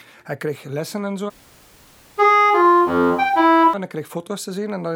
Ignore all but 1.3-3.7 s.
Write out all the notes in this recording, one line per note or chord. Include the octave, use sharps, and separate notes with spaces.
G#4
F4
F2
G5
E4